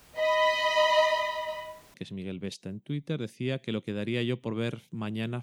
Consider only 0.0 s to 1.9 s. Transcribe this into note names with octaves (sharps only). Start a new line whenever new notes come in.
D#5 B5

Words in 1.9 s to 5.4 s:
que es Miguel Vesta en Twitter, decía que lo que daría yo por ver mañana